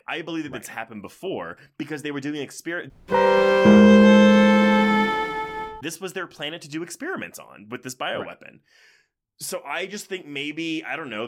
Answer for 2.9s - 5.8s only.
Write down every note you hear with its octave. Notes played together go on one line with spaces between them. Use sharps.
G3 B4 C5 A#5
G#3 E4 A#4
A4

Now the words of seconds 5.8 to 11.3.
This was their planet to do experiments on with this bioweapon. Right. So I just think maybe I don't know.